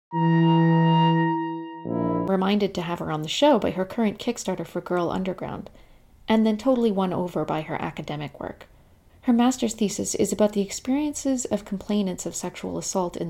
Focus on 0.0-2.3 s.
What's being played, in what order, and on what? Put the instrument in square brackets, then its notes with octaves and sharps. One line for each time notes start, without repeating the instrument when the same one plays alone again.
[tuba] E3 [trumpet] A#5
[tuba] A#1 [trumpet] E4